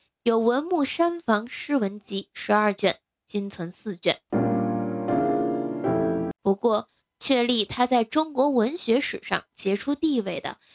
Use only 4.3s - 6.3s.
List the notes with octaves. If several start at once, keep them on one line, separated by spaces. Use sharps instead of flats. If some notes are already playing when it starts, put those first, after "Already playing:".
A#2 G3 A#3 C#4 D4 F4
C#3 E3 A#3 C#4 D4 F4
F2 E3 A3 C#4 E4 G4